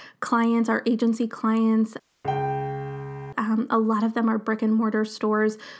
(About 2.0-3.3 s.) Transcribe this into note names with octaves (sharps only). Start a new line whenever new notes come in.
C#2 G5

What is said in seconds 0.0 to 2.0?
clients, our agency clients.